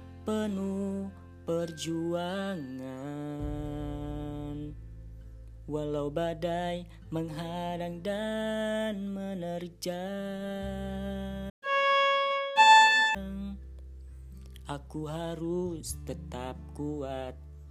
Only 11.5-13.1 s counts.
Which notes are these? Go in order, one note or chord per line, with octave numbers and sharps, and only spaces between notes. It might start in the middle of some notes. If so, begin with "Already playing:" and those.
C#5
A5